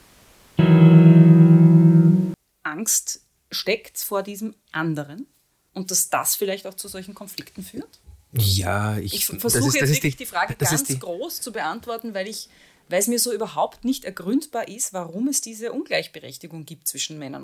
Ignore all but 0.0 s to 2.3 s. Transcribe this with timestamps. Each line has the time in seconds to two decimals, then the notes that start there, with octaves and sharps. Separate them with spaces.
0.59 D#3 E3 F#3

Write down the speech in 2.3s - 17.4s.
Angst steckt vor diesem anderen und dass das vielleicht auch zu solchen Konflikten führt? Ja, ich, ich versuche jetzt wirklich die, die Frage ganz die, groß zu beantworten, weil ich, weil es mir so überhaupt nicht ergründbar ist, warum es diese Ungleichberechtigung gibt zwischen Männern